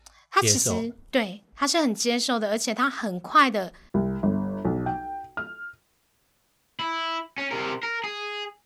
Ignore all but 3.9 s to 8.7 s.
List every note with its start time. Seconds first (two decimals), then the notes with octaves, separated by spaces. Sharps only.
3.94 C2
4.23 G1
4.65 B1
4.86 G5
5.37 F6
6.79 E4
7.38 C#4
7.51 C3 A#4
7.83 A#4
8.04 G#4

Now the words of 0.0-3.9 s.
他其实对他是很接受的，而且他很快的